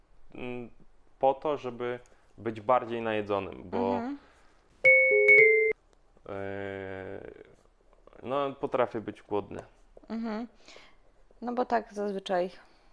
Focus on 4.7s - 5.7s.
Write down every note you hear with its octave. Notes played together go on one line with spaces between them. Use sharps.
C5 C#7
G#4
C#7
A4 C7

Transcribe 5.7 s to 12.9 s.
e, no, potrafię być głodny. Mhm. No bo tak zazwyczaj.